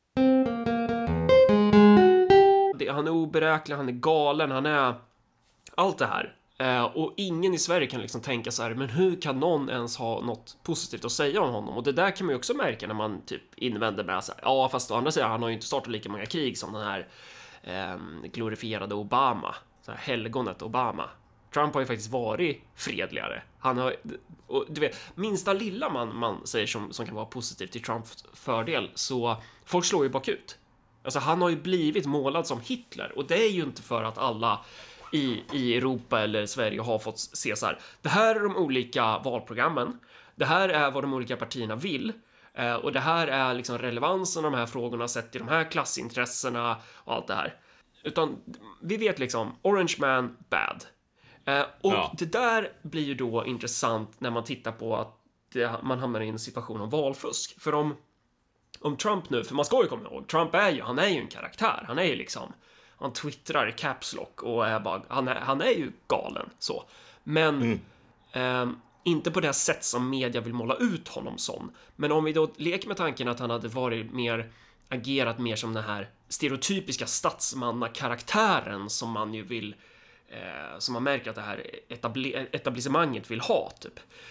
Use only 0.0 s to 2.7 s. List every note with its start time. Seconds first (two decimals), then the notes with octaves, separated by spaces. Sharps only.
0.17 C4
0.46 A#3
0.66 A#3
0.89 A#3
1.07 E2
1.29 C5
1.49 G#3
1.73 G#3
1.97 F#4
2.30 G4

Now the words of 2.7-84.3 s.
han är oberäknelig, han är galen, han är allt det här. Eh, och ingen i Sverige kan liksom tänka så här, men hur kan någon ens ha något positivt att säga om honom? Och det där kan man ju också märka när man typ invänder med så här, ja, fast å andra sidan, han har ju inte startat lika många krig som den här eh, glorifierade Obama, så här helgonet Obama. Trump har ju faktiskt varit fredligare. Han har, och du vet, minsta lilla man, man säger som, som kan vara positivt till Trumps fördel, så folk slår ju bakut. Alltså, han har ju blivit målad som Hitler och det är ju inte för att alla i, i Europa eller Sverige har fått se så här. Det här är de olika valprogrammen. Det här är vad de olika partierna vill. Eh, och det här är liksom relevansen av de här frågorna sett till de här klassintressena och allt det här. Utan vi vet liksom, Orange Man, bad. Eh, och ja. det där blir ju då intressant när man tittar på att det, man hamnar i en situation av valfusk. För om, om Trump nu, för man ska ju komma ihåg, Trump är ju, han är ju en karaktär. Han är ju liksom, han twittrar i caps lock och är bara, han är, han är ju galen så. Men mm. eh, inte på det sätt som media vill måla ut honom som. Men om vi då leker med tanken att han hade varit mer agerat mer som den här stereotypiska statsmannakaraktären som man ju vill Eh, som man märker att det här etabli etablissemanget vill ha typ.